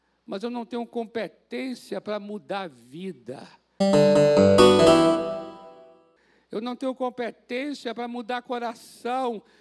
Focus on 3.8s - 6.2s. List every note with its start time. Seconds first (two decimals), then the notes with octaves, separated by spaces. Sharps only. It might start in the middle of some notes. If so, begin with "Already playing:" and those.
Already playing: G3
3.93 D3
4.16 D3
4.37 G2
4.58 B3 D4 F#4
4.79 E3
4.87 E4 G4